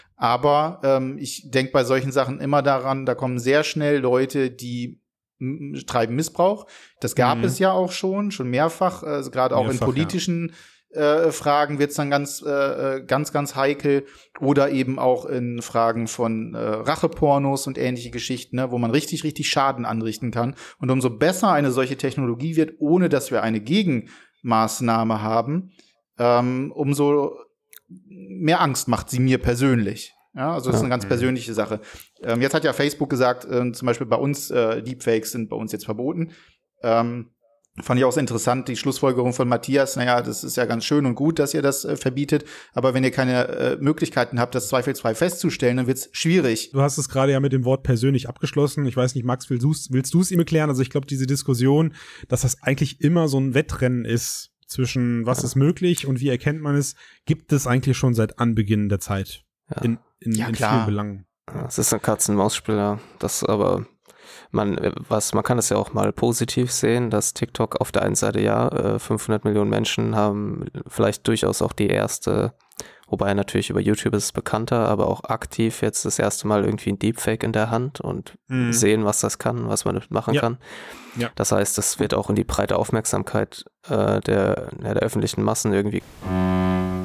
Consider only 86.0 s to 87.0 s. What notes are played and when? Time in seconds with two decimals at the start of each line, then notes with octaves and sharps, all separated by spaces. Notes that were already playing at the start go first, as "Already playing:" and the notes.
86.23 F#2